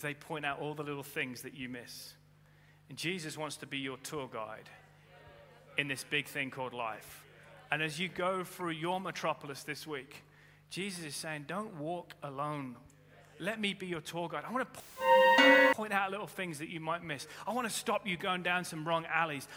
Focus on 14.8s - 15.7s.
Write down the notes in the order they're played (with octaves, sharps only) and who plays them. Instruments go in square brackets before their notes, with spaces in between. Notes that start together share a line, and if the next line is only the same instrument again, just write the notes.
[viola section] C5 A#5
[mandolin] C#4 C#6 F#6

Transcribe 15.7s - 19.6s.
point out little things that you might miss. I want to stop you going down some wrong alleys.